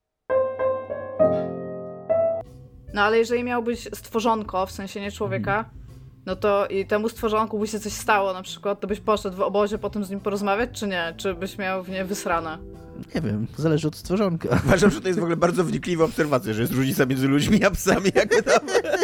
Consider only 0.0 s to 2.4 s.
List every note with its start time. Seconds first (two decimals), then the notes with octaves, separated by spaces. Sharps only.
0.30 C5
0.59 C5
0.90 C#5
1.19 C3 F3 A3 C4 D#5
2.10 E5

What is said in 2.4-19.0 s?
No ale jeżeli miałbyś stworzonko, w sensie nie człowieka, no to i temu stworzonku by się coś stało na przykład, to byś poszedł w obozie potem z nim porozmawiać, czy nie? Czy byś miał w nie wysrane? Nie wiem, zależy od stworzonka. Uważam, że to jest w ogóle bardzo wnikliwa obserwacja, że jest różnica między ludźmi a psami, jakby tam